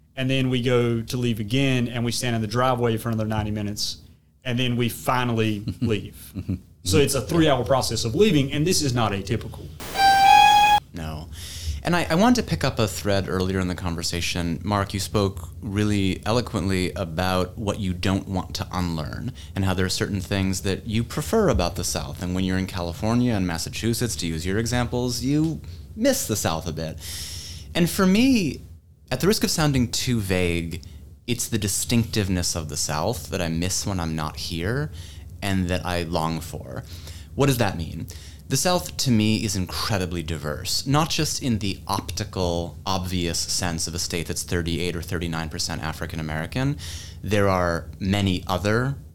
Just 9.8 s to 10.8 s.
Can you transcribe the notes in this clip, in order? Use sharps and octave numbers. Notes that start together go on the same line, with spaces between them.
G5
G#5